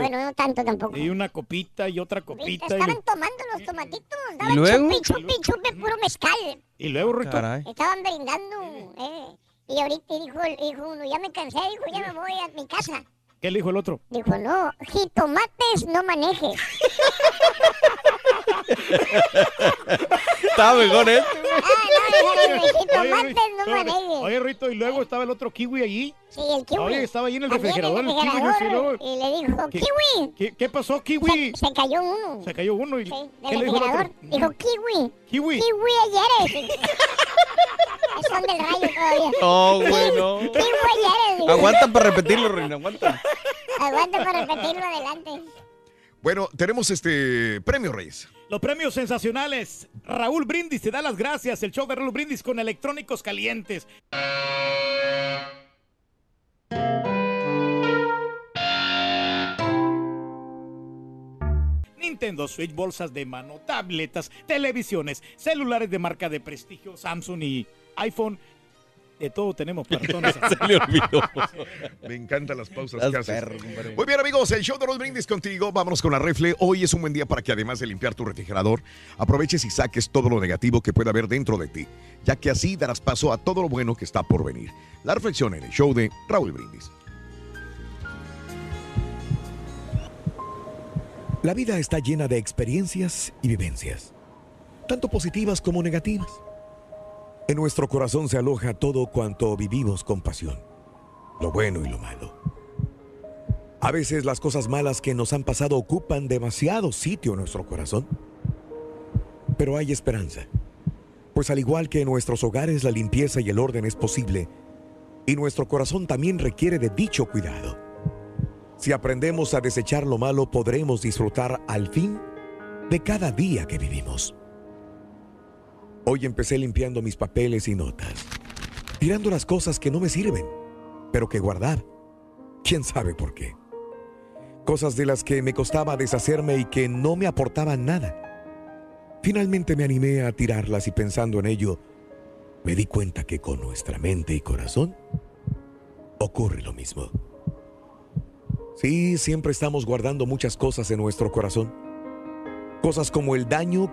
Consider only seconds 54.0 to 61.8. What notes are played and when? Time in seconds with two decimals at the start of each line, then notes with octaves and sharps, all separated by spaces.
54.13 C#5 F5
56.71 C3 A#3
57.05 G3 B4
57.44 D3
57.83 A#4
58.56 F#2 F5
59.59 C3 E4
61.41 D2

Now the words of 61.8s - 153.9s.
Nintendo Switch, bolsas de mano, tabletas, televisiones, celulares de marca de prestigio, Samsung y iPhone. De todo tenemos nosotros. Se le olvidó. Me encantan las pausas que haces. perro, compadre. Muy bien, amigos, el show de los brindis contigo. Vámonos con la refle. Hoy es un buen día para que además de limpiar tu refrigerador, aproveches y saques todo lo negativo que pueda haber dentro de ti, ya que así darás paso a todo lo bueno que está por venir. La reflexión en el show de Raúl Brindis. La vida está llena de experiencias y vivencias, tanto positivas como negativas. En nuestro corazón se aloja todo cuanto vivimos con pasión, lo bueno y lo malo. A veces las cosas malas que nos han pasado ocupan demasiado sitio en nuestro corazón. Pero hay esperanza, pues al igual que en nuestros hogares la limpieza y el orden es posible, y nuestro corazón también requiere de dicho cuidado. Si aprendemos a desechar lo malo, podremos disfrutar al fin de cada día que vivimos. Hoy empecé limpiando mis papeles y notas, tirando las cosas que no me sirven, pero que guardar. ¿Quién sabe por qué? Cosas de las que me costaba deshacerme y que no me aportaban nada. Finalmente me animé a tirarlas y pensando en ello, me di cuenta que con nuestra mente y corazón ocurre lo mismo. Sí, siempre estamos guardando muchas cosas en nuestro corazón. Cosas como el daño